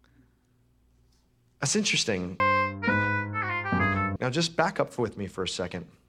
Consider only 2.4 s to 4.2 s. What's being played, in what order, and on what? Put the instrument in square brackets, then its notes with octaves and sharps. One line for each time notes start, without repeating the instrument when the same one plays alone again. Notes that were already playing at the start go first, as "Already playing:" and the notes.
Already playing: [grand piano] G2 [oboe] C5
[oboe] A#4
[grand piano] G#2 [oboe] B4
[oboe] A4
F#4
F4
G4
[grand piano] F#2
[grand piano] G2 [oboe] G#4
[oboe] A4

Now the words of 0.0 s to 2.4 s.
That's interesting.